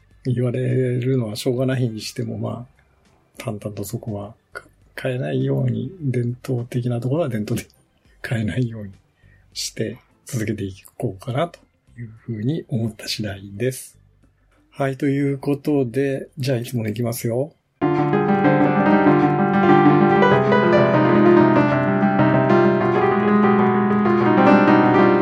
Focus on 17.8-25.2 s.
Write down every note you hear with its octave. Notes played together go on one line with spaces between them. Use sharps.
D3 F4
D3
G3 G#4
G3
D3 C5
D3 D4
G3 D4
D#4
G3
D3 F4
D3
G3
G3
F4
D3 G4
D3 F4
G3
G3 G4
B4
C3 G#4
G#3
B4
F3
C3 D5
C3 D#4
G#3 F4
D#4
F3 F4
C3 D#4
C3 D4
C3
G3
G3
C3 D#4
C3
G3 F4
G3
B2 F4
B2 G#4
G4
G#3
G#3 G#4
B2 G4
B2
G#3
G#3
B2 F4
B2
D#4
G3 C4
D4
G3
B2 D#4
B2
G4
G3 F4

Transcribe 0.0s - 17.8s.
言われるのはしょうがないにしても、まあ、淡々とそこは変えないように、伝統的なところは伝統的に変えないようにして続けていこうかなというふうに思った次第です。はい、ということで、じゃあいつものいきますよ。